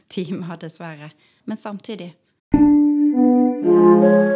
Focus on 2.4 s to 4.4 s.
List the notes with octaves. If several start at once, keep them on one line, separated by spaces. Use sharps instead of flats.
D4
B3
F3 G#3 F4
C#5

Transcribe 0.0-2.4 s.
timer, dessverre. Men samtidig